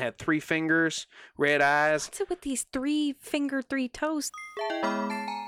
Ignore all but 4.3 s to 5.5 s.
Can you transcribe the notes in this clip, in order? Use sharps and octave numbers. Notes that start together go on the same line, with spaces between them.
D#6 C7
G#4 E5 A5
E4 D#5 G5
G#3 B3 G#4 B5 D6 F6
A5 A6 C7 E7
G#5 A#5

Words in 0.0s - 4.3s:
had three fingers, red eyes, What's it with these three finger, three toes